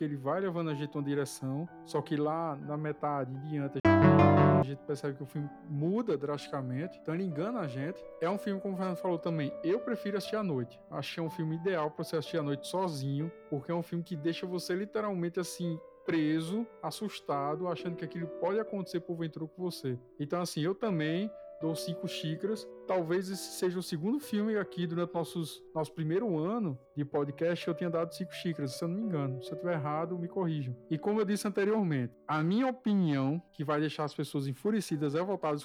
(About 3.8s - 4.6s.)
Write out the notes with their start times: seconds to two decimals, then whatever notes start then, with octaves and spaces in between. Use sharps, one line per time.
3.85 G2 E4
4.02 D3 F#3
4.19 G2 F4
4.37 D3 F#3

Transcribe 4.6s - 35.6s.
gente percebe que o filme muda drasticamente, então ele engana a gente. É um filme, como o Fernando falou também, eu prefiro assistir à noite. Achei um filme ideal para você assistir à noite sozinho, porque é um filme que deixa você literalmente assim preso, assustado, achando que aquilo pode acontecer porventura com você. Então, assim, eu também dou cinco xícaras. Talvez esse seja o segundo filme aqui durante nossos, nosso primeiro ano de podcast eu tenha dado cinco xícaras, se eu não me engano. Se eu estiver errado, me corrijam. E como eu disse anteriormente, a minha opinião, que vai deixar as pessoas enfurecidas, revoltadas